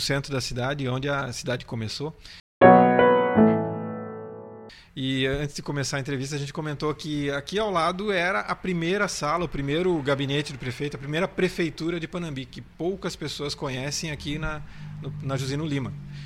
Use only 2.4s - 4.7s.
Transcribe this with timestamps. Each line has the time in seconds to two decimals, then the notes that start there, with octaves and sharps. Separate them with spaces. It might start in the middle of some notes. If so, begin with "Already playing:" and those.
2.61 B2 F#3 B3 C#5
2.99 B4
3.35 A2 E3 A3